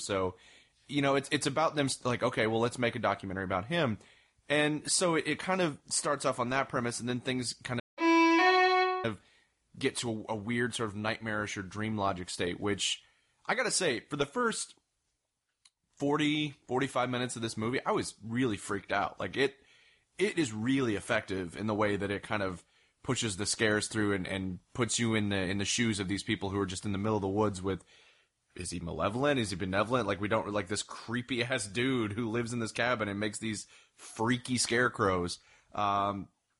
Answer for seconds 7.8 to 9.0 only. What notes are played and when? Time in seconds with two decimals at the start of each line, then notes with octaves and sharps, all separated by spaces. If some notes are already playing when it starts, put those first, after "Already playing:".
8.00 E4
8.39 F#4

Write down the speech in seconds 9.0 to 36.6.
of get to a, a weird sort of nightmarish or dream logic state, which I gotta say, for the first 40, 45 minutes of this movie, I was really freaked out. Like it, it is really effective in the way that it kind of pushes the scares through and, and puts you in the in the shoes of these people who are just in the middle of the woods with is he malevolent? Is he benevolent? Like we don't like this creepy ass dude who lives in this cabin and makes these freaky scarecrows. Um,